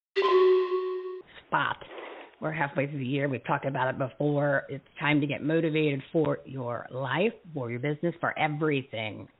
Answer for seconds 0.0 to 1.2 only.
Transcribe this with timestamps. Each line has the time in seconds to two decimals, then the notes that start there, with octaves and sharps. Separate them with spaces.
0.16 G4
0.23 C6
0.30 F#4